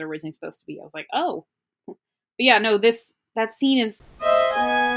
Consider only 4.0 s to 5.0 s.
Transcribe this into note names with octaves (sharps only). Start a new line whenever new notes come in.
C5 D#5 E5
B3 G#5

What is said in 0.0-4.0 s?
originally supposed to be, I was like, oh, but yeah, no, this that scene is